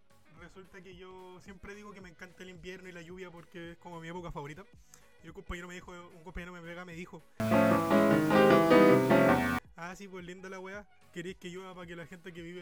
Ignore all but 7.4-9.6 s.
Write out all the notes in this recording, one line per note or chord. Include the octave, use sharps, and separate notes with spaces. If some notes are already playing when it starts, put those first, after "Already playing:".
Already playing: A2
F3 A3 C#4
E3
G#3 C#4 E4
D#3
G#3 C4 D#4 G4
E3
G3 B3 D#4
C3
F3 A3 C#4
E2